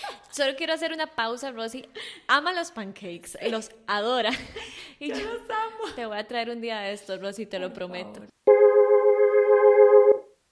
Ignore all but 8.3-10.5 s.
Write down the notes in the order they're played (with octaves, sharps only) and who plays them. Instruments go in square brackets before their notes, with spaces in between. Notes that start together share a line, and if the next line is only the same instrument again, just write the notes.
[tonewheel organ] G#4 C5